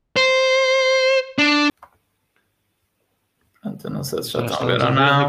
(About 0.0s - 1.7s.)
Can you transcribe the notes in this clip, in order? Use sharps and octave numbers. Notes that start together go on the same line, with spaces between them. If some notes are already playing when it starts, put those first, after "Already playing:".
C5
D4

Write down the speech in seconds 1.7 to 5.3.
Pronto, eu não sei se já, já estão a ver ou não.